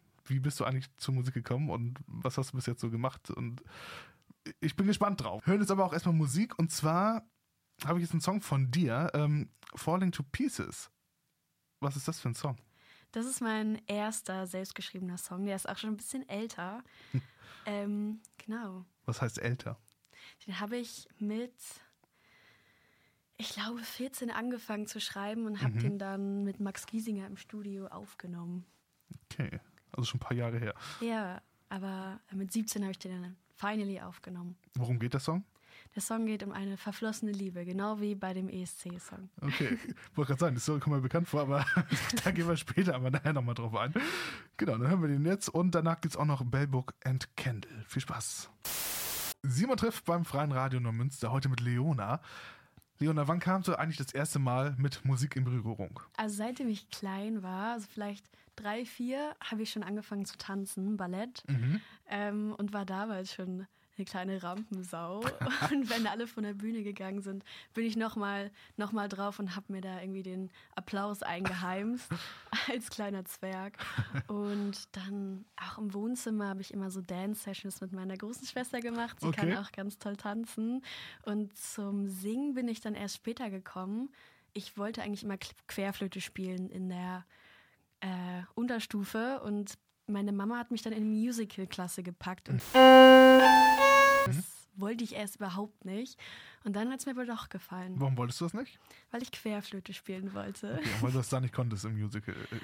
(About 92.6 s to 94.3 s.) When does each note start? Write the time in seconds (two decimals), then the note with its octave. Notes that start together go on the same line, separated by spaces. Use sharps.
92.74 C4
93.41 A5
93.79 C#5